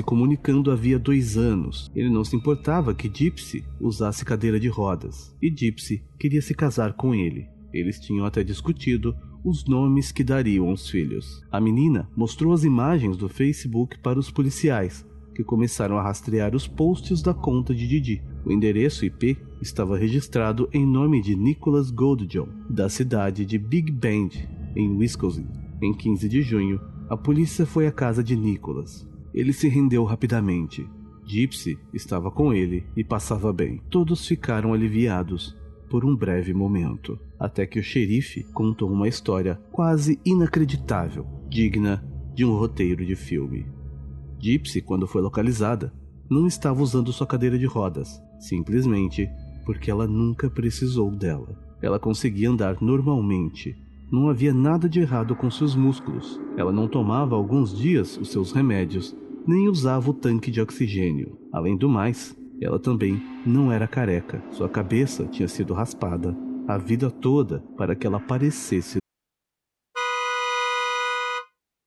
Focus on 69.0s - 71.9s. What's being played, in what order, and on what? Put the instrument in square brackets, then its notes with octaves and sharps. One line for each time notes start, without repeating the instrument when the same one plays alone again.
[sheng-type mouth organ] B4 C6 D#6 F#6